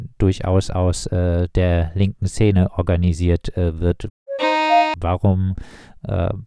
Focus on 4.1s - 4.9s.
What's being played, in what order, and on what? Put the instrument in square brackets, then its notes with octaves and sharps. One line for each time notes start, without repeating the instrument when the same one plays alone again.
[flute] C#5
[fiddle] D#4 [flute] C5
[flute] F5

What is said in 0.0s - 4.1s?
durchaus aus äh, der linken Szene organisiert äh, wird.